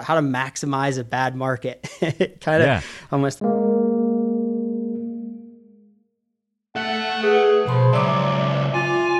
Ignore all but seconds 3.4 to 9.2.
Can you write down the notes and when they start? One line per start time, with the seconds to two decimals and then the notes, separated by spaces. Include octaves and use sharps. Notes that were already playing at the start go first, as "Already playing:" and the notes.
3.41 G#3 A#3
6.76 A4 E5 F#5
7.23 G#4 B4
7.66 B2 F3 C5 B5 C6
7.93 C#2 F#3 D5 E5 D6
8.74 F4 G#5